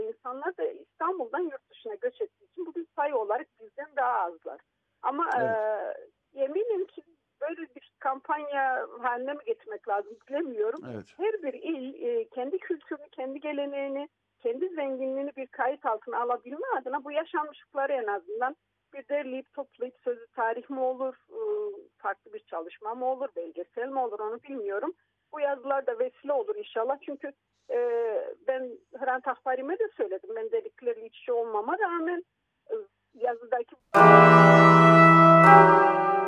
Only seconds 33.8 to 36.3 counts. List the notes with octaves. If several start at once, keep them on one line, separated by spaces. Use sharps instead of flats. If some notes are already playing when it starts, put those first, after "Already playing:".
E3 G3 G#3 A#3 E5
F#3 G4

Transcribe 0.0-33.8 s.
insanlar da İstanbul'dan yurt dışına göç ettiği için bugün sayı olarak bizden daha azlar. Ama evet. e, eminim ki böyle bir kampanya haline mi getirmek lazım bilemiyorum. Evet. Her bir il e, kendi kültürünü, kendi geleneğini, kendi zenginliğini bir kayıt altına alabilme adına bu yaşanmışlıkları en azından bir derleyip toplayıp sözü tarih mi olur, e, farklı bir çalışma mı olur, belgesel mi olur onu bilmiyorum. Bu yazılar da vesile olur inşallah çünkü e, ben Hrant Ahbari'me de söyledim. Ben dedikleri içi olmama rağmen e, yazıdaki